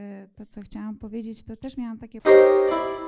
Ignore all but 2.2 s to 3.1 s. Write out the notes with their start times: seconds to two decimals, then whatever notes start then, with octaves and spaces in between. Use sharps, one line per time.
2.25 D#4 G4 A#4 C5 C#5 D#5
2.68 E4 D5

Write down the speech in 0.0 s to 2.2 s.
to, co chciałam powiedzieć, to też miałam takie